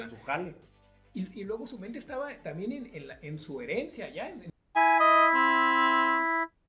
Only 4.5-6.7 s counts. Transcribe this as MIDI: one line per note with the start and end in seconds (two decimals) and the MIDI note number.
4.76 6.43 64
4.76 6.43 76
4.76 4.96 80
5.00 5.26 75
5.35 6.19 60